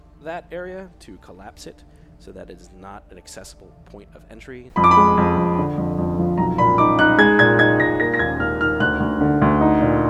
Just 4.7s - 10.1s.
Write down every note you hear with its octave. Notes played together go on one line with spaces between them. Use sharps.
F2 B5
D6
B5
G#3
F2
F2
D3
F2
F2
F3
B1 A#5
A#2 B5
D#4 D6
D#4 F#6
G#3 G#6
A#2 G#6
D#4 G#6
A#2 A#6
A#3 A#6
A#6
D#2 G#6
D#2 F6
D#3 F6
D2 F#6
D2
D3
D2
D#4
A#2